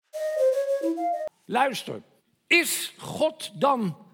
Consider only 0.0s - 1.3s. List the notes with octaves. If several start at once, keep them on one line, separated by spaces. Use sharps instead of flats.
D#5
C5
C#5
C#5
E4
F5
D#5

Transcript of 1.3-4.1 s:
Luister, is God dan